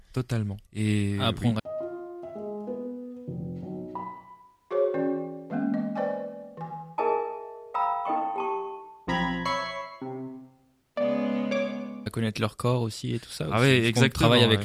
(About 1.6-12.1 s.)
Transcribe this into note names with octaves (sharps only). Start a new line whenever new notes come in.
D#5
F4
E5
G#3
B3
F1
B1
B5
F#4 G#4 C5 C#5
E3 C#4 F#4 D5
E3 G#3 A#3 B3 C#4
D#5
B4 C5 D5 D#5 G5 G#5
E3 G#5
G#4 A#4 D#5 E5 G#5 A5
F5 G5 A#5 B5 E6
D#4 A4 D#5 G5 C#6
G4 A5 C#6
B1 F3 C4 A#5 B5 G#6
C#5 E5 B5 C#6 C7
C3
C#3 G#3 B3 D5
C#5 D6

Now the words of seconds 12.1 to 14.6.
à connaître leur corps aussi et tout ça. Ah aussi. ouais, Parce qu'on exactement, travaille avec ouais.